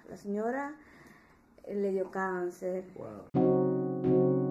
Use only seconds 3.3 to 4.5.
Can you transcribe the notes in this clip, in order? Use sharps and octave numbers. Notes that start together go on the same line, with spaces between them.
C#3 F#3 C4 D#4 F#4
C#3 F#3 C4 D#4 F#4